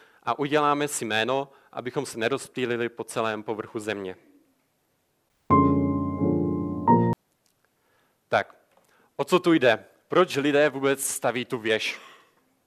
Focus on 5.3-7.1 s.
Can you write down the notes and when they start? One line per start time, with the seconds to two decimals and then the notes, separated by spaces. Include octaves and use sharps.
5.50 F#2 D3 F3 G#3 C#4 C6
6.18 F#2 D3 F3 G#3 C#4
6.87 A#2 F3 A#3 A#5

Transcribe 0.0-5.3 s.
a uděláme si jméno, abychom se nerozptýlili po celém povrchu země.